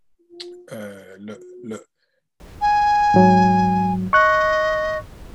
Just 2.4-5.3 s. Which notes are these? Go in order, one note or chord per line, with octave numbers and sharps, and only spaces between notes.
G#5
G#2 F#3
D#5 C#6 F#6